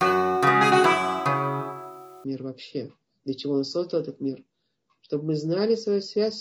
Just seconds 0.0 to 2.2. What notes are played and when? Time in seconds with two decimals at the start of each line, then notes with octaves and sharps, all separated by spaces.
0.01 F#2 F#4
0.42 C#3 G#3
0.61 G#4
0.72 F#4
0.84 F#2 E4
1.26 C#3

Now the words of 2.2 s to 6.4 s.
мир вообще. Для чего он создал этот мир? Чтобы мы знали свою связь